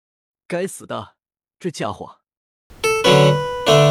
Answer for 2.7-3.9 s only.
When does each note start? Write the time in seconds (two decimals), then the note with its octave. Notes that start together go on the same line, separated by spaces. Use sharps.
2.84 A4
3.04 D3 F#3 C#4 B4
3.67 D3 A3 D4